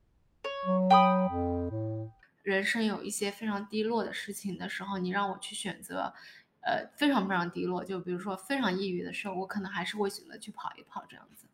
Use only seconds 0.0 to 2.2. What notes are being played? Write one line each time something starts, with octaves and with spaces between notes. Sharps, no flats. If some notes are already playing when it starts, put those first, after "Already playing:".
C#5
F#3
G5 B5 D#6
F2
A2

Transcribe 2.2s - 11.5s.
人生有一些非常低落的事情的时候，你让我去选择。呃，非常非常低落，就比如说非常抑郁的时候，我可能还是会选择去跑一跑这样子。